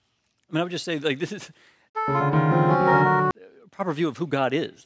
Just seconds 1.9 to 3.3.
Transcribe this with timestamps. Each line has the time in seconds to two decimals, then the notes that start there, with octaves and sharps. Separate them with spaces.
1.96 A4
2.08 C#3
2.14 F4
2.20 D3
2.33 D#3 F4
2.51 F3 C4
2.68 F#3 C#4
2.80 F#3
2.86 A#4
2.93 D3
3.05 D3 F#4